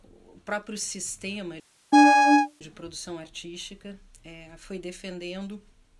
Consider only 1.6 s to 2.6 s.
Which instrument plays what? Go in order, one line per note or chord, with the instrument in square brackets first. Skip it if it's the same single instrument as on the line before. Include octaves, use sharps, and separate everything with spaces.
[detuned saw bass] D4 [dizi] G#5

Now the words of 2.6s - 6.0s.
de produção artística é, foi defendendo